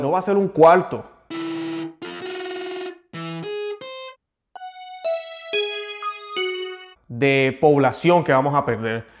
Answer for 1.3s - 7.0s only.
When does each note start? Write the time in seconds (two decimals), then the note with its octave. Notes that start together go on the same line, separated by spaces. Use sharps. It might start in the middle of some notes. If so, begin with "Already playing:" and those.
1.31 D#3 E4
2.02 F4 A4
2.22 F4 F#4
3.14 E3
3.44 G#4
3.82 C5
4.56 F#5
5.05 E5
5.53 G#4
6.02 D#6
6.36 F#4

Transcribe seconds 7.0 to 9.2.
de población que vamos a perder